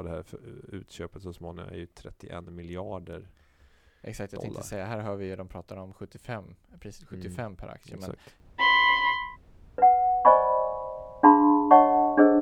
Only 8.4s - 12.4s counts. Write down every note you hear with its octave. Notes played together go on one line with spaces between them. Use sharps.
B5 C6
B4 F#5
C5 D5 D#5 G#5 B5 C#6
D4 G#4 F5 A5 B5 C6
C#5 D#5 F#5 A5 C#6
D4 G#4 A4 C5 D#5 E6